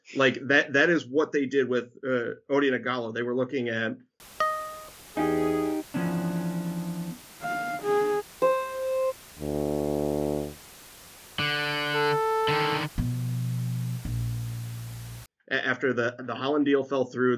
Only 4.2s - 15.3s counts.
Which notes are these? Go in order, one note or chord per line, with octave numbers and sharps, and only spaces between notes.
D#5
E2 D#4 G4 G#4
E3 F3 B3 C#4 D4
F5
G#4
C5
D2
D3
A4
D3 D#3
B2 F3
A#1